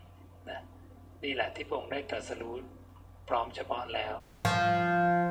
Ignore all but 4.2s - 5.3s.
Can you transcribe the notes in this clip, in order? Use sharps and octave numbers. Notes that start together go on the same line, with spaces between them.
F3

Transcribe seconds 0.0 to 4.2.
นะนี่แหละที่พระองค์ได้ตรัสรู้พร้อมเฉพาะแล้ว